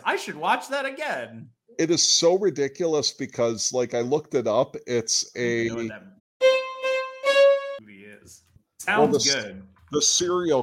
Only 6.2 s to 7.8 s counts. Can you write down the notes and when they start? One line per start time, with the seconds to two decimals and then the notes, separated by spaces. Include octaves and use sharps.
6.42 C5
6.84 C5
7.26 C#5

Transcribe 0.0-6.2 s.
I should watch that again. it is so ridiculous because like i looked it up it's a know what that